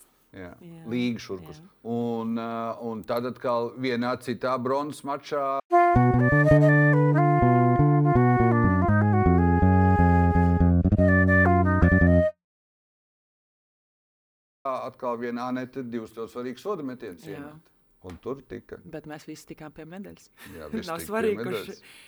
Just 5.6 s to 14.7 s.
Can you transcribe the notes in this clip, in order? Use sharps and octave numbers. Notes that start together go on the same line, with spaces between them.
F4
B2 F#4
B2
D5
D3
D#5
D3
D#5
D5
B4
D#4
F4
B2
D3
F4
B2 F#4
A#2
D4
F#2
F4
G#2 D#4
G#4
F#4
F2
G#4
F#2
F2
F2
F2
F#2
G#2
F#2 D#5
D5
D5
F4
D#4
F2 D5
F#2
F2
D#5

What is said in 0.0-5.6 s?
Jā, jā, Līga šurkus. Jā. Un, uh, un tad atkal vienā citā bronzas mačā